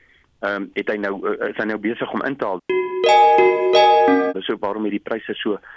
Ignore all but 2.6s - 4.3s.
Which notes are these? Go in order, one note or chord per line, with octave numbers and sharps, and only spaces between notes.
F#4
A#4 D#5 G#5
F#4
A#4 D#5 G#5
C#4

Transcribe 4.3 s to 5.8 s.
Dis ook waarom hierdie pryse so